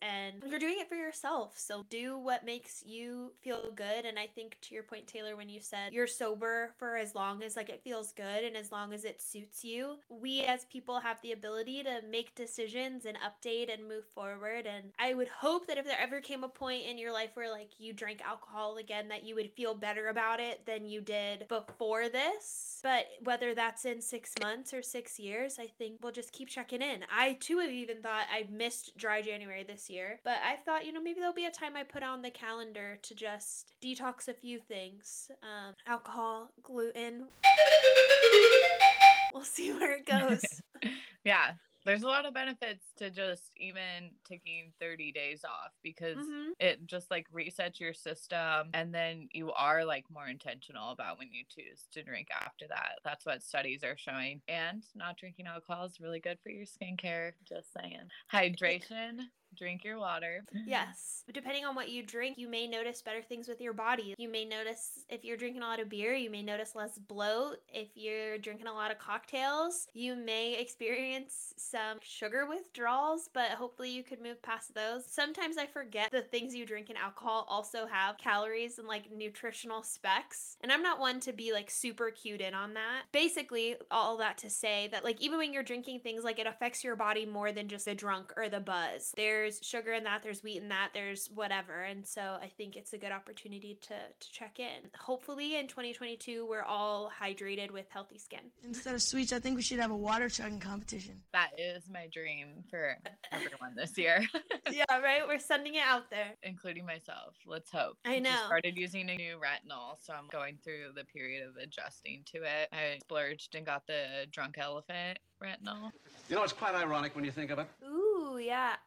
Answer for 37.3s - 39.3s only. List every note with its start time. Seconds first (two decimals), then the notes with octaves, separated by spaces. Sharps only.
37.44 G5
37.57 D#5
37.66 C#5
37.70 D#5
37.82 C5
37.95 C5
38.09 C#5
38.22 A#4
38.32 G#4
38.42 A#4
38.51 C5
38.62 F5
38.80 G5
39.01 G5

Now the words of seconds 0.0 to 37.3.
And you're doing it for yourself. So do what makes you feel good. And I think to your point, Taylor, when you said you're sober for as long as like it feels good and as long as it suits you, we as people have the ability to make decisions and update and move forward. And I would hope that if there ever came a point in your life where like you drank alcohol again, that you would feel better about it than you did before this. But whether that's in six months or six years, I think we'll just keep checking in. I too have even thought I missed dry January this year, but I thought, you know, maybe there'll be a time I put on the calendar to just detox a few things um, alcohol, gluten.